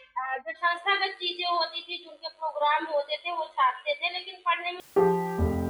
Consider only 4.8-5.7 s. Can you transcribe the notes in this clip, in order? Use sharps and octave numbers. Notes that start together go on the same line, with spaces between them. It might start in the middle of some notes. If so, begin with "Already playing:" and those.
F3 G4
F1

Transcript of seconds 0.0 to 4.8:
जो संस्थागत चीज़ें होती थी, जिनके प्रोग्राम होते थे, वो छापते थे, लेकिन पढ़ने में